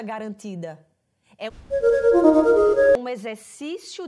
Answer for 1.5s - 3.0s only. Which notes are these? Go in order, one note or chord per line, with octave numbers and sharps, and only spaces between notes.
C#5
A#4
C#5
A#4
F4
D#4
D#4
A#4
G#4
C#5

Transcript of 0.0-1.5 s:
garantida. É